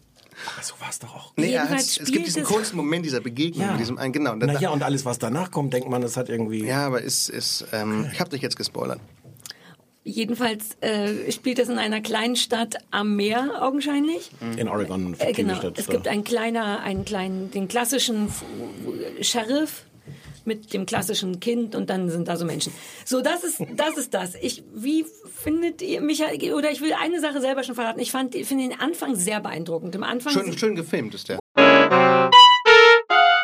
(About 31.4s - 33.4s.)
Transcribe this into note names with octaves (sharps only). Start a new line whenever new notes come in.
D3 G#3 A#3 C#4 D4 E4
C3 F#3 C4
B5
A4 A#4
G#4 F5 F#5